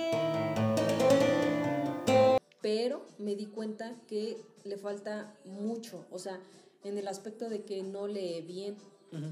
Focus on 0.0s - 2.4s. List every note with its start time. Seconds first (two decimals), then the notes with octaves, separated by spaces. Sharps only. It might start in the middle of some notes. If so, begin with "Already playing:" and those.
Already playing: E4
0.12 D#3
0.34 A2
0.56 A2
0.77 E3 D#4
0.89 C#4
0.99 E3 C4
1.10 C#4
1.20 F2 D4
1.42 E3
1.64 C#3
1.86 F2
2.07 A2 C4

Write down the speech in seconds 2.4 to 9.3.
pero me di cuenta que le falta mucho, o sea, en el aspecto de que no lee bien